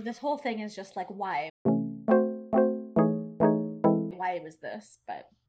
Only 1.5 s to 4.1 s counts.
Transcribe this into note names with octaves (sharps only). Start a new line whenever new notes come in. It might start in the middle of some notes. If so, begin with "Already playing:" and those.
C3 E3 A3 C#4
A3 C4 F#4 C5
A3 C4 F#4 C5
E3 A3 D#4 G#4 C#5
E3 A3 D#4 G#4 C#5
E3 G#3 C4 E4 A4